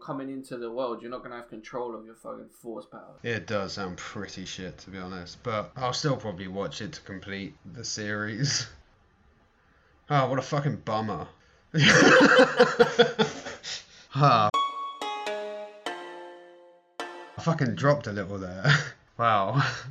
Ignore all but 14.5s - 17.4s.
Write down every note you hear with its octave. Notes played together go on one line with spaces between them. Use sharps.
C#6
G#4
G#3
F3
F3